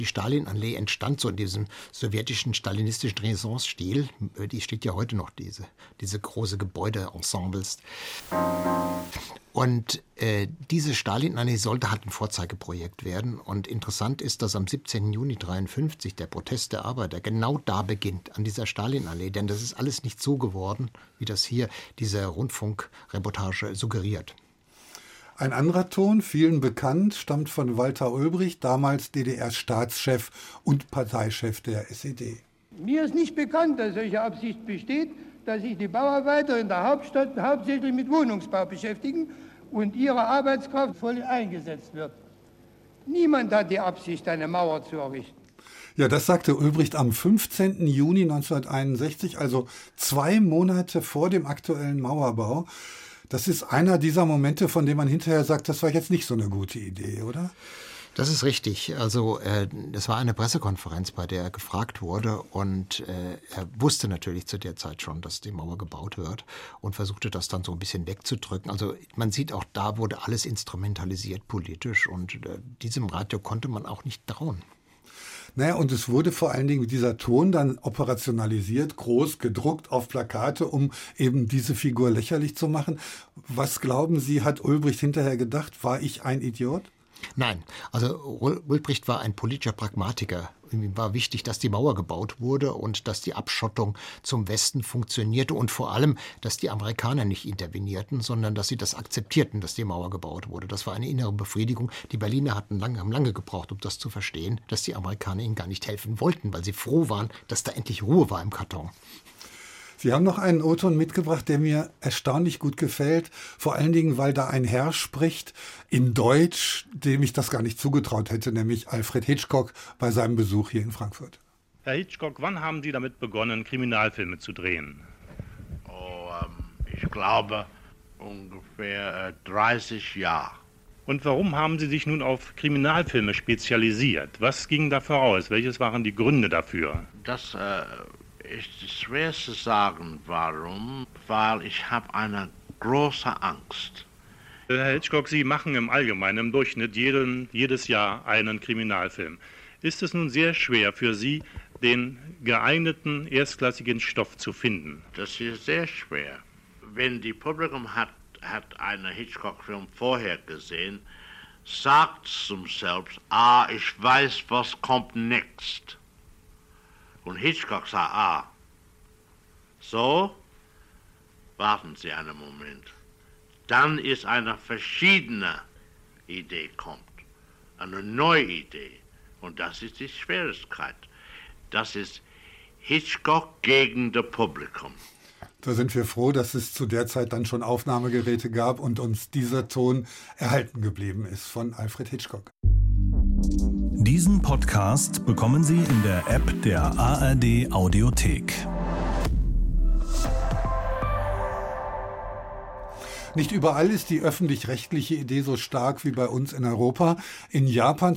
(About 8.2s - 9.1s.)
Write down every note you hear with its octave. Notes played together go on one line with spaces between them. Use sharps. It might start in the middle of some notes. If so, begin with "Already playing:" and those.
F#2 F3 C4 D#4
F#2 F3 C4 D#4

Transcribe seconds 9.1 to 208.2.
Und äh, diese Stalinallee sollte halt ein Vorzeigeprojekt werden. Und interessant ist, dass am 17. Juni 1953 der Protest der Arbeiter genau da beginnt, an dieser Stalinallee. Denn das ist alles nicht so geworden, wie das hier diese Rundfunkreportage suggeriert. Ein anderer Ton, vielen bekannt, stammt von Walter Ulbricht, damals DDR-Staatschef und Parteichef der SED. Mir ist nicht bekannt, dass solche Absicht besteht, dass sich die Bauarbeiter in der Hauptstadt hauptsächlich mit Wohnungsbau beschäftigen und ihre Arbeitskraft voll eingesetzt wird. Niemand hat die Absicht, eine Mauer zu errichten. Ja, das sagte Ulbricht am 15. Juni 1961, also zwei Monate vor dem aktuellen Mauerbau. Das ist einer dieser Momente, von denen man hinterher sagt, das war jetzt nicht so eine gute Idee, oder? Das ist richtig. Also äh, das war eine Pressekonferenz, bei der er gefragt wurde und äh, er wusste natürlich zu der Zeit schon, dass die Mauer gebaut wird und versuchte das dann so ein bisschen wegzudrücken. Also man sieht auch, da wurde alles instrumentalisiert politisch und äh, diesem Radio konnte man auch nicht trauen. Naja, und es wurde vor allen Dingen dieser Ton dann operationalisiert, groß gedruckt auf Plakate, um eben diese Figur lächerlich zu machen. Was glauben Sie, hat Ulbricht hinterher gedacht? War ich ein Idiot? Nein, also Ulbricht war ein politischer Pragmatiker. Ihm war wichtig, dass die Mauer gebaut wurde und dass die Abschottung zum Westen funktionierte und vor allem, dass die Amerikaner nicht intervenierten, sondern dass sie das akzeptierten, dass die Mauer gebaut wurde. Das war eine innere Befriedigung. Die Berliner hatten lange, haben lange gebraucht, um das zu verstehen, dass die Amerikaner ihnen gar nicht helfen wollten, weil sie froh waren, dass da endlich Ruhe war im Karton. Sie haben noch einen O-Ton mitgebracht, der mir erstaunlich gut gefällt. Vor allen Dingen, weil da ein Herr spricht in Deutsch, dem ich das gar nicht zugetraut hätte, nämlich Alfred Hitchcock bei seinem Besuch hier in Frankfurt. Herr Hitchcock, wann haben Sie damit begonnen, Kriminalfilme zu drehen? Oh, ähm, ich glaube ungefähr äh, 30 Jahre. Und warum haben Sie sich nun auf Kriminalfilme spezialisiert? Was ging da voraus? Welches waren die Gründe dafür? Das äh, ist schwer zu sagen, warum, weil ich habe eine große Angst. Herr Hitchcock, Sie machen im Allgemeinen im Durchschnitt jeden, jedes Jahr einen Kriminalfilm. Ist es nun sehr schwer für Sie, den geeigneten erstklassigen Stoff zu finden? Das ist sehr schwer. Wenn die Publikum hat, hat einen Hitchcock-Film vorher gesehen, sagt zum selbst, ah, ich weiß, was kommt next. Und Hitchcock sagt, ah, so, warten Sie einen Moment. Dann ist eine verschiedene Idee kommt, eine neue Idee. Und das ist die Schwierigkeit. Das ist Hitchcock gegen das Publikum. Da sind wir froh, dass es zu der Zeit dann schon Aufnahmegeräte gab und uns dieser Ton erhalten geblieben ist von Alfred Hitchcock. Diesen Podcast bekommen Sie in der App der ARD Audiothek. Nicht überall ist die öffentlich-rechtliche Idee so stark wie bei uns in Europa. In Japan